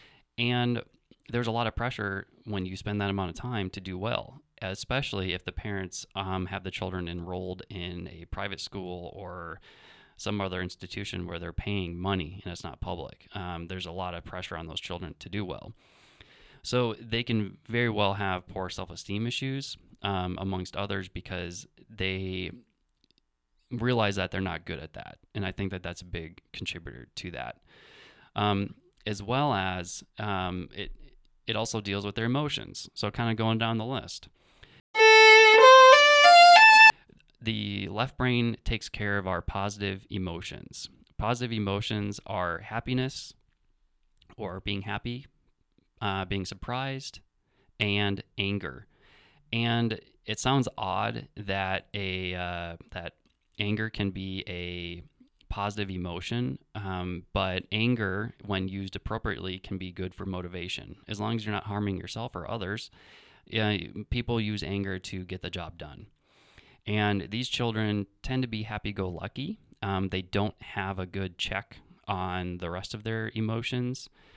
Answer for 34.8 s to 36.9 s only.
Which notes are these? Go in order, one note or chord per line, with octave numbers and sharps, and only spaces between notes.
A4
C5
D5
F5
A5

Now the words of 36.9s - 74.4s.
The left brain takes care of our positive emotions. Positive emotions are happiness or being happy, uh, being surprised, and anger. And it sounds odd that a uh, that anger can be a positive emotion, um, but anger, when used appropriately, can be good for motivation. As long as you're not harming yourself or others, yeah, people use anger to get the job done. And these children tend to be happy go lucky. Um, they don't have a good check on the rest of their emotions